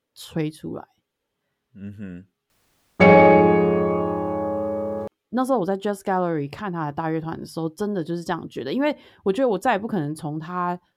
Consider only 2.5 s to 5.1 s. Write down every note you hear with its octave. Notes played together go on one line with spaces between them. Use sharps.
F2 G#2 G#4 C#5 D#5 C#7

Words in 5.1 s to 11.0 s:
那时候我在 Jazz Gallery 看他的大乐团的时候，真的就是这样觉得，因为我觉得我再也不可能从他